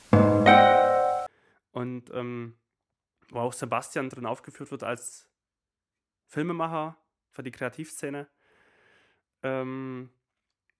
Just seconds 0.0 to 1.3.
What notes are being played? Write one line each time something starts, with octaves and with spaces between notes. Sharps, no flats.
G#2 B4 D#5
C5 D5 D#5 F#5 G5 E6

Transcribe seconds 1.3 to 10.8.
Und ähm, wo auch Sebastian drin aufgeführt wird als Filmemacher für die Kreativszene. Ähm,